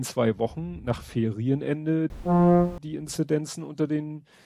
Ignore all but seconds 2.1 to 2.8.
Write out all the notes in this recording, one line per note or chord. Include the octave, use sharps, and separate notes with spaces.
F3